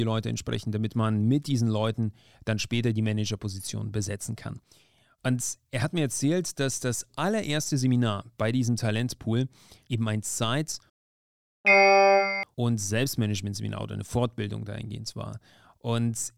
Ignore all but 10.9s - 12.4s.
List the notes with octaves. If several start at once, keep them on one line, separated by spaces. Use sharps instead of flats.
G3 C7 C#7 D#7